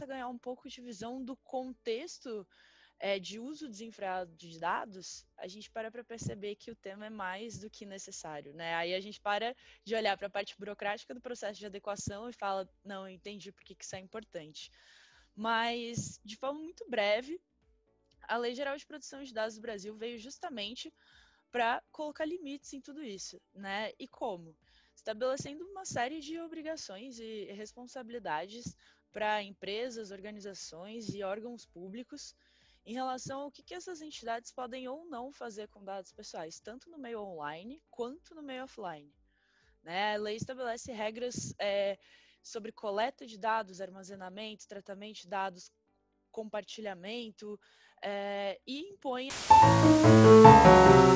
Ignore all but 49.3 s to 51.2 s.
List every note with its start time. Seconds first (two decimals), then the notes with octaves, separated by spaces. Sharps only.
49.50 A5
49.62 A1 A#5
49.83 D#4
50.04 A2
50.24 A3
50.44 C#2 A5
50.65 F#3
50.86 C3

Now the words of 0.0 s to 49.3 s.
a ganhar um pouco de visão do contexto é, de uso desenfreado de dados, a gente para para perceber que o tema é mais do que necessário, né? Aí a gente para de olhar para a parte burocrática do processo de adequação e fala, não, eu entendi por que isso é importante. Mas, de forma muito breve, a Lei Geral de Proteção de Dados do Brasil veio justamente para colocar limites em tudo isso, né? E como? Estabelecendo uma série de obrigações e responsabilidades para empresas, organizações e órgãos públicos em relação ao que, que essas entidades podem ou não fazer com dados pessoais, tanto no meio online quanto no meio offline. Né? A lei estabelece regras é, sobre coleta de dados, armazenamento, tratamento de dados, compartilhamento é, e impõe